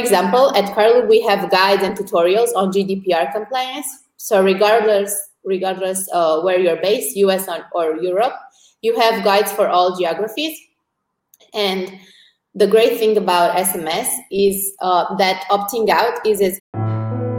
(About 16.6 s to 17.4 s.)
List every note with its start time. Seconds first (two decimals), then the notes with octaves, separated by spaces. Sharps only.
16.74 A2
17.11 B3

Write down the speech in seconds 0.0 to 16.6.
example, at Cartloop, we have guides and tutorials on GDPR compliance. So regardless, regardless uh, where you're based, US or Europe, you have guides for all geographies. And the great thing about SMS is uh, that opting out is as